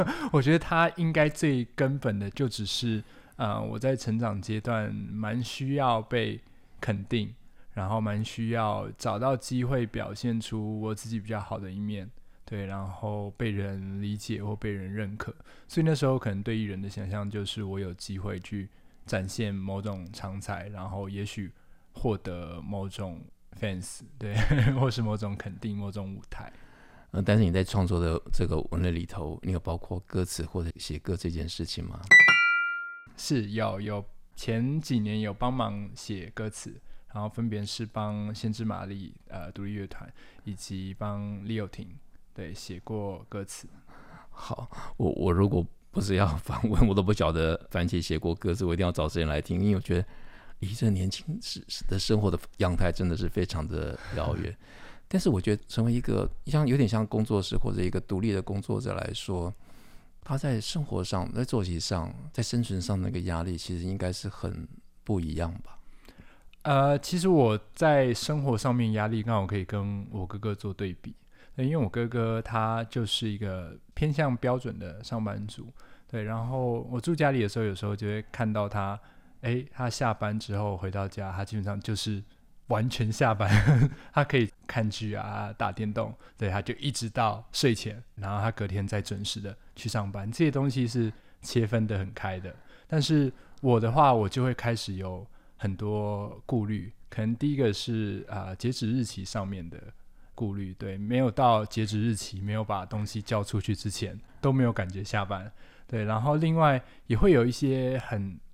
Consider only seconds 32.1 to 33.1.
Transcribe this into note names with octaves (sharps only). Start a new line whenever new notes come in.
B6
D7
F6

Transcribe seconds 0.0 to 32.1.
我觉得他应该最根本的就只是，呃，我在成长阶段蛮需要被肯定，然后蛮需要找到机会表现出我自己比较好的一面。对，然后被人理解或被人认可，所以那时候可能对艺人的想象就是我有机会去展现某种长才，然后也许获得某种 fans，对，或是某种肯定、某种舞台。嗯，但是你在创作的这个文类里头，你有包括歌词或者写歌这件事情吗？